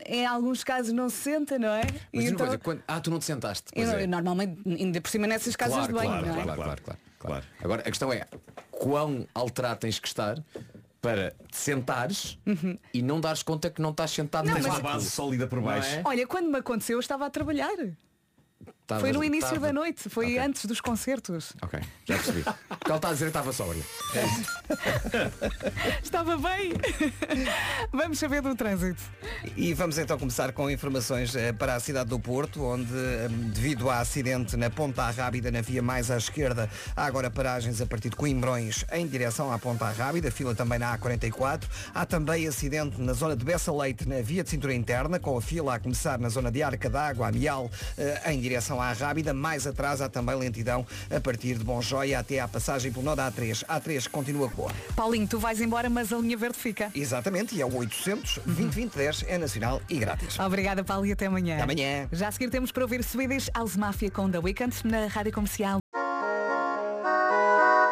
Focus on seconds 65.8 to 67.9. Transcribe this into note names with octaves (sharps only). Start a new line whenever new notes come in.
C#4 F4 A#4
G#3 A#4
C#4 F4
G#3
D#4 F#4
G#3 B4
D#4 F#4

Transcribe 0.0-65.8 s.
em alguns casos não se senta, não é? Mas E então, coisa, quando- Ah, tu não te sentaste. eu, não- é. normalmente, ainda por cima nessas casas claro, de banho, claro, não é? claro, claro, claro, claro. Agora a questão é quão alterado tens que estar para te sentares e não dares conta que não estás sentado Não, mas- base sólida por baixo. Não é? Olha, quando me aconteceu eu estava a trabalhar. Foi no início estava- da noite, foi Ok. antes dos concertos. Ok, já percebi. O que ela está a dizer é que estava sóbria. Estava bem. Vamos saber do trânsito. E vamos então começar com informações eh, para a cidade do Porto, onde, eh, devido a acidente na Ponta Rábida, na via mais à esquerda, há agora paragens a partir de Coimbrões em direção à Ponta Rábida, fila também na A44. Há também acidente na zona de Bessa Leite, na via de cintura interna, com a fila a começar na zona de Arca d'Água, a Mial, eh, em direção à Rábida. Mais atrás há também lentidão a partir de Bom Joia até à passagem pelo nó da A3. A A3 continua boa. Paulinho, tu vais embora, mas a linha verde fica. Exatamente, e é o 800 2020 é nacional e grátis. Obrigada, Paulo, e até amanhã. Até amanhã. Já a seguir temos para ouvir Swedish House Mafia com The Weeknd na Rádio Comercial.